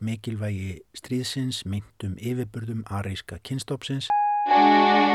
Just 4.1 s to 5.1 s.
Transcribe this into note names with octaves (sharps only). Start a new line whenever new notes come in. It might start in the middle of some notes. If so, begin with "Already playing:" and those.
Already playing: G#5
G#3 D4 F#4 G#5